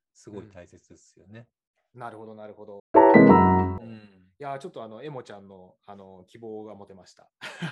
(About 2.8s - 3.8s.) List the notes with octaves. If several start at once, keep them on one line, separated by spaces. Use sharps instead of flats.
E4 G4 B4 C#5 A5 A#5
C3 E3 G#3 A#4 B6
F#2 F#4 A#5 B5 E6